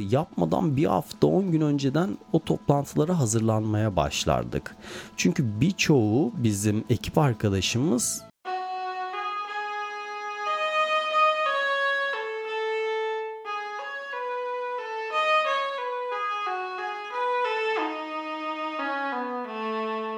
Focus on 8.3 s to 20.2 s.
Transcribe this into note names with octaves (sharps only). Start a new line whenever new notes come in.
F#4
G#4
G#4
D#5
D#5
C#5
A4
A4
G#4
C#5
B4
A4
D#5
C#5
B4
G#4
F#4
G#4
B4
A4
D#4
C#4
B3
A3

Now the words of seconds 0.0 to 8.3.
yapmadan bir hafta 10 gün önceden o toplantılara hazırlanmaya başlardık. Çünkü birçoğu bizim ekip arkadaşımız